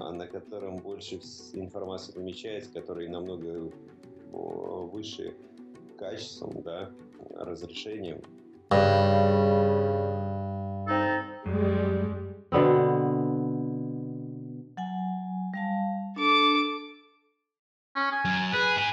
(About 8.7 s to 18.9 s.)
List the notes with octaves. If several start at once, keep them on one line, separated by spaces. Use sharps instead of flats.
G2 C#3 G3
C4 D#4 A4
F#2 G3 G#3
B2 D3 B3 C4
F#3 F#5 G#5
G3 F5 A5
D4 A4 D6
C#4
G#5
F#2
G#4 B4
G#2 G#5